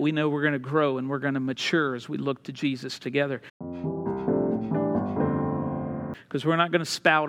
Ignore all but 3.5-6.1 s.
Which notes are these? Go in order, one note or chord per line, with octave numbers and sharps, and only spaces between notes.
F2
E3 G3
C2
C3 F3 A3 D4
A2
E3 G3 D4
G1
F2 D3 A3 C4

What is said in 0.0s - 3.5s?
we know we're going to grow and we're going to mature as we look to Jesus together.